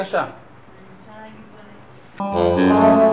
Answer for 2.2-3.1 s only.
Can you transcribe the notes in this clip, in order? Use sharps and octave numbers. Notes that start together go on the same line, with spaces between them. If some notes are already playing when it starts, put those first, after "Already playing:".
Already playing: G3
F2
F#2
G#3
F#2 A3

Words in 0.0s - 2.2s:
אפשר להגיד